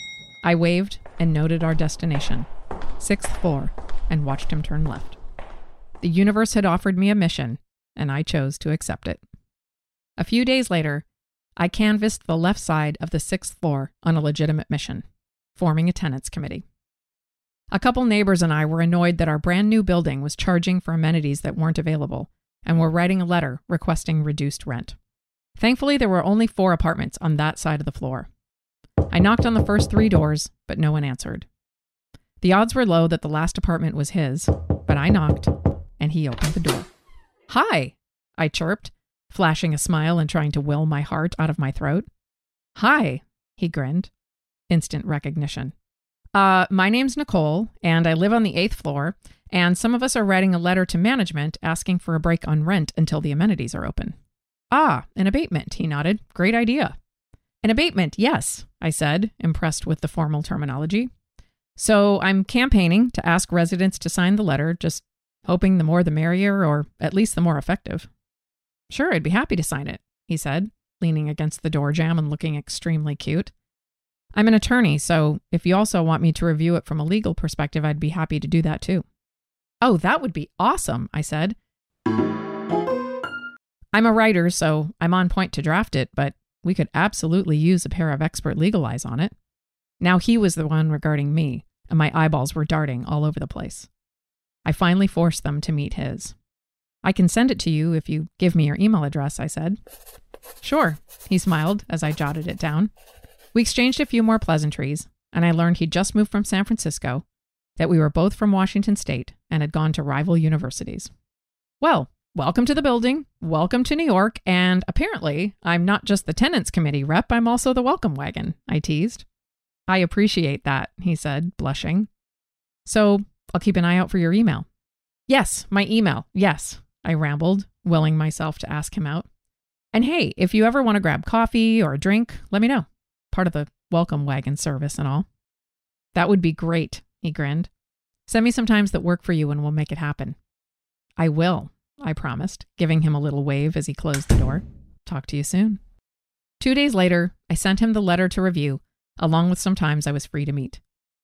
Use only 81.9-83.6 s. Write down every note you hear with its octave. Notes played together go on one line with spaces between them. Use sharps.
A2
A2 E3 G3 D#4
F3 E4 G#4
B3 C5
F6